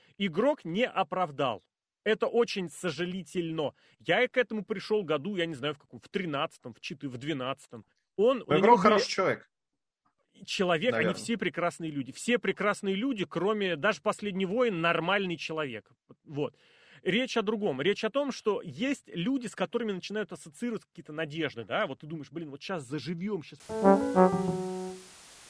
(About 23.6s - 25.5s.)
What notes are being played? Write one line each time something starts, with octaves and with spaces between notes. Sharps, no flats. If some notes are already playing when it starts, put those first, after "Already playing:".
A3
G3 C#4
B4
F#3 G4
F#3
F#3